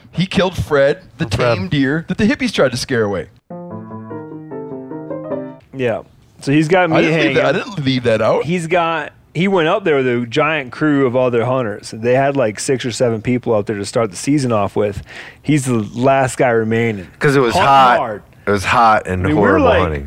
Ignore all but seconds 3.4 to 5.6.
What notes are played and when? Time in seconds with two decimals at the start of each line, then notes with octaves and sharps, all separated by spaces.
3.50 F3
3.70 A2
3.90 A2
4.10 D#3 A#4
4.31 D#3
4.51 C3 A4
4.71 C3
4.91 D#3 A#4
5.10 D#3 C5
5.24 D#5
5.30 C3 D5